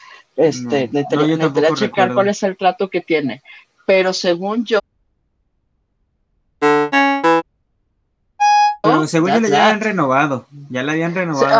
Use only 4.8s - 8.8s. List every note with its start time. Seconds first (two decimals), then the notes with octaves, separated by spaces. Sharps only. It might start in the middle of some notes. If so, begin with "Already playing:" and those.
6.62 D3
6.93 C#4
7.24 E3
8.40 G#5